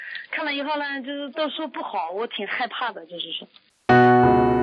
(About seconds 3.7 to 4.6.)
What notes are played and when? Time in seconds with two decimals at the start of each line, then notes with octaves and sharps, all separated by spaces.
3.89 B2 F#4
4.23 C#2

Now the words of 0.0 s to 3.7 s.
看了以后呢，就是都说不好，我挺害怕的，就是说